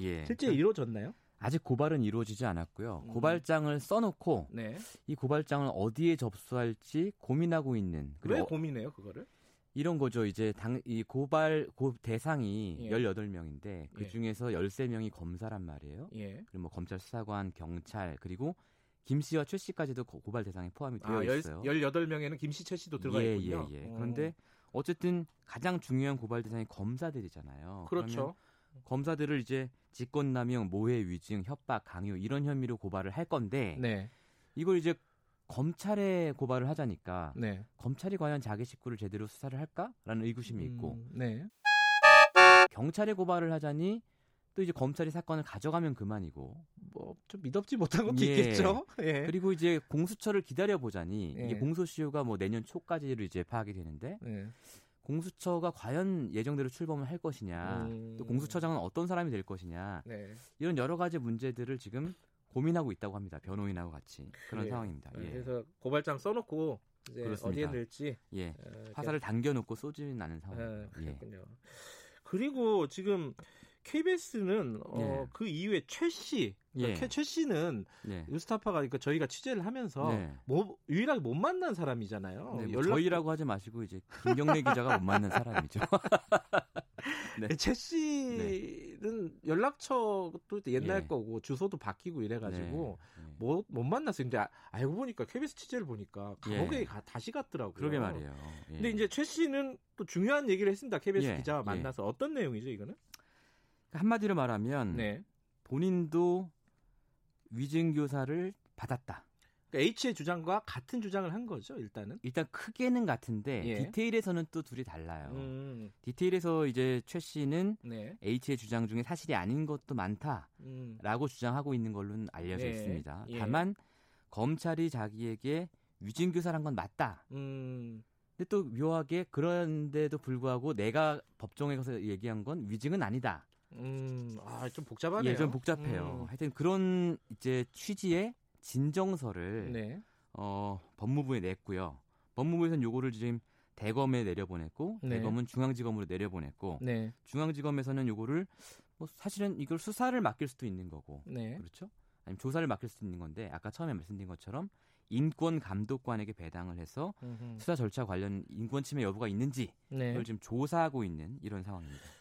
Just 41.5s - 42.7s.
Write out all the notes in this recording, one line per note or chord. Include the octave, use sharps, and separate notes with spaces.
G#5
D5 D#5 G#5 A5
F#4 C#5 A5 D6 F6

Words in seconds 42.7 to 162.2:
경찰에 고발을 하자니 또 이제 검찰이 사건을 가져가면 그만이고 뭐 좀 믿었지 못한 것도 예. 있겠죠. 예. 그리고 이제 공수처를 기다려 보자니 예. 이게 공소시효가 뭐 내년 초까지로 이제 파악이 되는데 예. 공수처가 과연 예정대로 출범을 할 것이냐 음. 또 공수처장은 어떤 사람이 될 것이냐 네. 이런 여러 가지 문제들을 지금 고민하고 있다고 합니다. 변호인하고 같이 그런 그래요. 상황입니다. 예. 그래서 고발장 써놓고 이제 그렇습니다. 어디에 넣을지 예. 어, 화살을 당겨놓고 쏘지는 않은 상황. 예. 그렇군요. 그리고 지금 KBS는 어, 예. 그 이후에 최 씨, 그러니까 예. 최 씨는 예. 뉴스타파가 그러니까 저희가 취재를 하면서 네. 뭐 유일하게 못 만난 사람이잖아요. 네, 뭐 연락... 저희라고 하지 마시고 이제 김경래 기자가 못 만난 사람이죠. 네. 최 씨는 네. 연락처도 옛날 예. 거고 주소도 바뀌고 이래가지고 네. 네. 못, 못 만났어요. 근데 아, 알고 보니까 KBS 취재를 보니까 감옥에 예. 가, 다시 갔더라고요. 그러게 말이에요. 예. 근데 이제 최 씨는 또 중요한 얘기를 했습니다. KBS 예. 기자와 만나서 어떤 내용이죠, 이거는? 한마디로 말하면 네. 본인도 위증 교사를 받았다. 그러니까 H의 주장과 같은 주장을 한 거죠, 일단은. 일단 크게는 같은데 예. 디테일에서는 또 둘이 달라요. 음. 디테일에서 이제 최 씨는 네. H의 주장 중에 사실이 아닌 것도 많다라고 음. 주장하고 있는 걸로는 알려져 네. 있습니다. 예. 다만 검찰이 자기에게 위증 교사란 건 맞다. 음. 근데 또 묘하게 그런데도 불구하고 내가 법정에 가서 얘기한 건 위증은 아니다. 음, 아, 좀 복잡하네요. 예, 좀 복잡해요. 음. 하여튼 그런 이제 취지의 진정서를 네. 어, 법무부에 냈고요. 법무부에서는 요거를 지금 대검에 내려보냈고 네. 대검은 중앙지검으로 내려보냈고 네. 중앙지검에서는 요거를 뭐 사실은 이걸 수사를 맡길 수도 있는 거고 네. 그렇죠? 아니면 조사를 맡길 수도 있는 건데 아까 처음에 말씀드린 것처럼 인권 감독관에게 배당을 해서 음흠. 수사 절차 관련 인권 침해 여부가 있는지 네. 그걸 지금 조사하고 있는 이런 상황입니다.